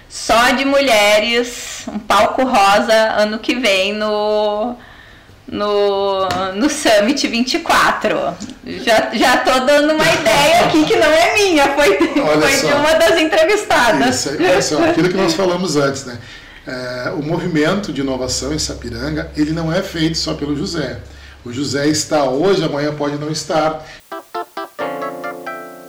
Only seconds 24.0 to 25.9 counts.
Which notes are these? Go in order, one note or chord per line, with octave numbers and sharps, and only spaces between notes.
E4 G4
F4 A4
E4 G4
F2 D3 F3 C#4 A#4 D5
C#5 E5
D5 F5
E5 G5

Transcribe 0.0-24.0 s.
só de mulheres, um palco rosa ano que vem no no, no Summit 24. Já, já tô dando uma ideia aqui que não é minha, foi, foi de uma das entrevistadas. Isso, olha só, aquilo que nós falamos antes, né? É, o movimento de inovação em Sapiranga, ele não é feito só pelo José. O José está hoje, amanhã pode não estar.